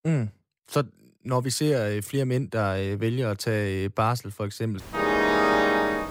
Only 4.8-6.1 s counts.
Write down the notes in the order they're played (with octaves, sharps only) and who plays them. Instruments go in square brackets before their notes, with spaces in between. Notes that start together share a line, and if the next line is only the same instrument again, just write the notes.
[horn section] E3 G3 G#3 A#3 C#4 D#4